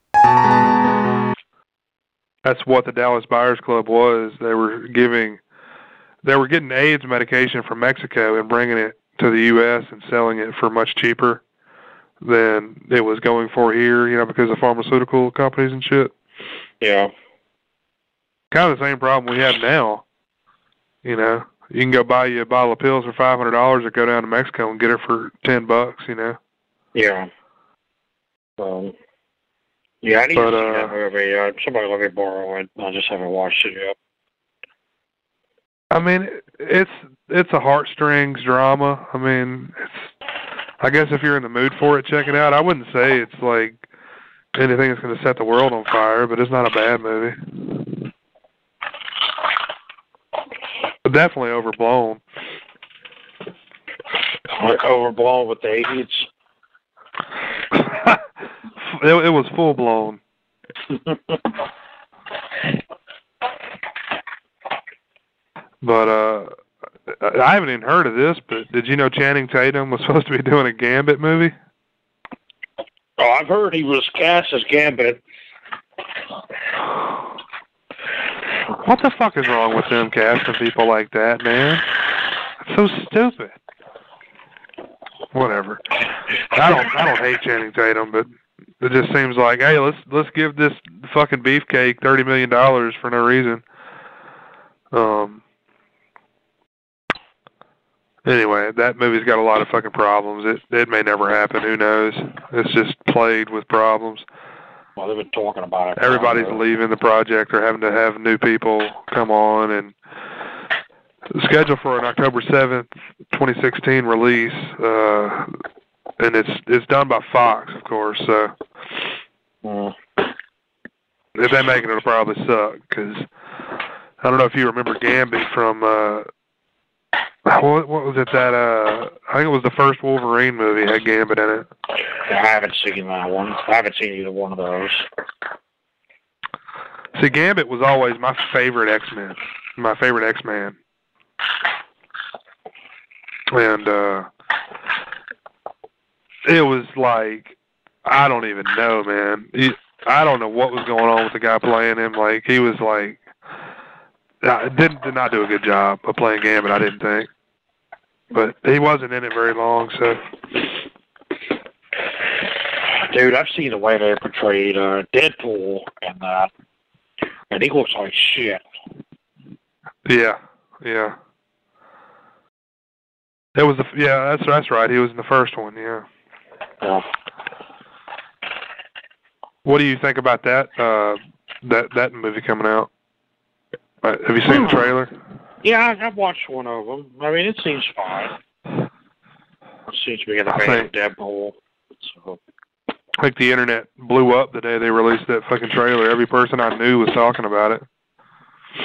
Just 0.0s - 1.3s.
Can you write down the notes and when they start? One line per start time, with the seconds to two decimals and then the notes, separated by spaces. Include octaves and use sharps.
0.14 G#5
0.24 B2 A5
0.37 A#5
0.44 G#3 B3
0.51 A5
0.64 B2
0.84 G#3 B3
1.05 B2